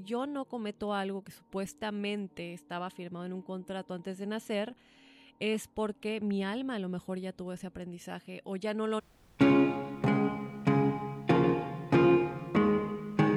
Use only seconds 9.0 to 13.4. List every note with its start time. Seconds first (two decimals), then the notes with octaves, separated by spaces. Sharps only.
9.41 C#3 G#3 C#4 F4
10.04 C#2 C#3 G#3
10.67 C#2 C#3 G#3
11.29 D#2 C#3 F3 A#3 F4
11.92 D#2 C#3 F3 A#3 F4
12.55 D#2 D#3 G#3
13.19 D#3 G#3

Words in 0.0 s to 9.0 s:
yo no cometo algo que supuestamente estaba firmado en un contrato antes de nacer, es porque mi alma a lo mejor ya tuvo ese aprendizaje o ya no lo